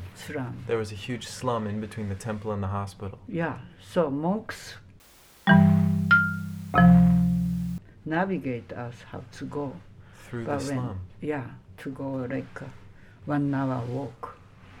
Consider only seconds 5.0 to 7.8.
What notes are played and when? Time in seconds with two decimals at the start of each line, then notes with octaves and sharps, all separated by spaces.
5.47 G2 E3 G3
6.11 F6
6.74 D2 C3 F3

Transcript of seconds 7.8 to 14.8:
navigate us how to go. Through the But when- slum. Yeah, to go like uh, one hour walk